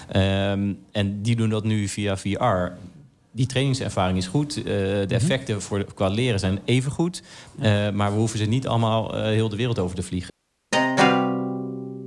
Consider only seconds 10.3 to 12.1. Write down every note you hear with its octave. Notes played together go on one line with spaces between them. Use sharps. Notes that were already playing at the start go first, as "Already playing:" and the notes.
C3 D#5 A#5
C3 G3 F#4 G4 B4 F5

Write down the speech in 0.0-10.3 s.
Um, en die doen dat nu via VR. Die trainingservaring is goed. Uh, de effecten voor, qua leren zijn even goed. Uh, maar we hoeven ze niet allemaal uh, heel de wereld over te vliegen.